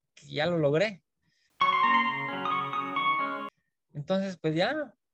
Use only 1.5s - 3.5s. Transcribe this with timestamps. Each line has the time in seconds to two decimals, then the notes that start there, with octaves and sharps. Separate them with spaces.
1.61 F#3 C#6
1.73 C6
1.83 A#3 C#4 A#5
1.94 C6
2.06 C#3
2.28 F#3 C#4
2.45 D#6
2.50 C#3 C#6
2.73 F#3 C#4 D#6
2.96 D#3 C#6
3.19 G#3 C#4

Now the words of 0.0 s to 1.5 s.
ya lo logré.